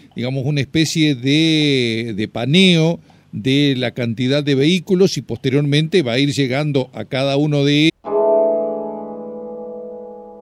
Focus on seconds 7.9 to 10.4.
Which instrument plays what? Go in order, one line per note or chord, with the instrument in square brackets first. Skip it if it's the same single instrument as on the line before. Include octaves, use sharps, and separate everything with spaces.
[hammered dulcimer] A2 E3 G#3 D4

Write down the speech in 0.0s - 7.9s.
digamos, una especie de, de paneo de la cantidad de vehículos y posteriormente va a ir llegando a cada uno de